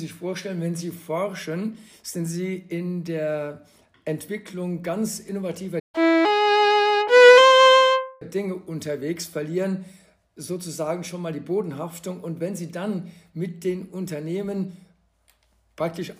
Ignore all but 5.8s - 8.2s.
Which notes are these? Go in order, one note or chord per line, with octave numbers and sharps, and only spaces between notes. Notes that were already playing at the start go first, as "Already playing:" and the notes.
E4
G#4
B4
C5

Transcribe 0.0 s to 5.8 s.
sich vorstellen, wenn Sie forschen, sind Sie in der Entwicklung ganz innovativer